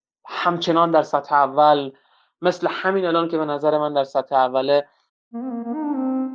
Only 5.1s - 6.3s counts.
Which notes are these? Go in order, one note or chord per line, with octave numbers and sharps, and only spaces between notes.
A#3
C4
A#3
A#3
D#4
D4
C4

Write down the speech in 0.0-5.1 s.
همچنان در سطح اول مثل همین الان که به نظر من در سطح اوله